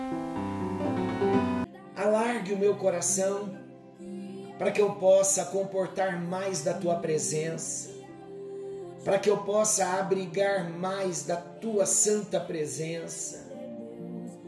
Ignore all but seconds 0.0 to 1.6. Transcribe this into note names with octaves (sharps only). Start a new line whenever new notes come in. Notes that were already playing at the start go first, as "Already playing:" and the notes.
Already playing: C4
E3
G2
F#3
D4
A2 C4
F#3 F#4
F#3 F#4
G3 G4
F#2 B3 B4